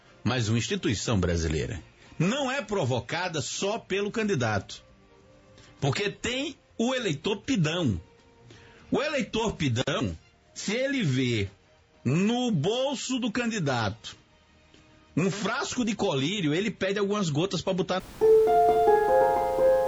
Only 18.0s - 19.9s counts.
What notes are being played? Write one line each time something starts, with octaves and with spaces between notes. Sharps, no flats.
A4
F5
F5
G#4
C5
A#4
C6
C5